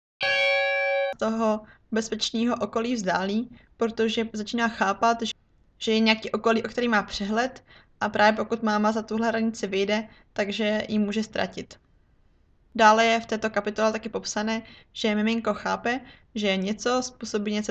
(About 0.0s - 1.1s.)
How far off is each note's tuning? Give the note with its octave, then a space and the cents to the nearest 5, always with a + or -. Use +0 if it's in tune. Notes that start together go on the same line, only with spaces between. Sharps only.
C#5 +0 G5 -15